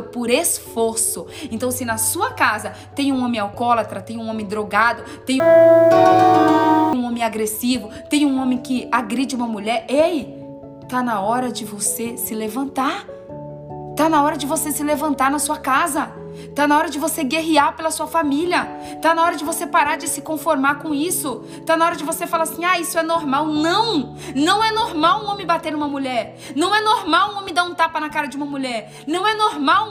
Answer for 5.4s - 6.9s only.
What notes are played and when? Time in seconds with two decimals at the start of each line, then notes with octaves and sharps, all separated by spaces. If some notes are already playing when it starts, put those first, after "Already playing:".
Already playing: A#2 F3 E4
5.91 A2 F#3 F#4
6.06 F#4
6.19 G4
6.34 D#4
6.48 D#4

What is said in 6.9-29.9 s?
um homem agressivo, tem um homem que agride uma mulher, ei, tá na hora de você se levantar. Tá na hora de você se levantar na sua casa. Tá na hora de você guerrear pela sua família. Tá na hora de você parar de se conformar com isso. Tá na hora de você falar assim: "Ah, isso é normal". Não! Não é normal um homem bater numa mulher. Não é normal um homem dar um tapa na cara de uma mulher. Não é normal